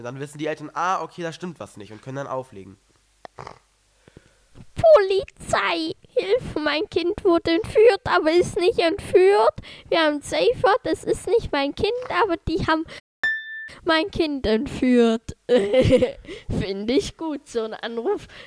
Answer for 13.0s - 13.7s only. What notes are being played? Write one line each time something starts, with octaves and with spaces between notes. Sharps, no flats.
A6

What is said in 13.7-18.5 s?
mein Kind entführt. Finde ich gut, so ein Anruf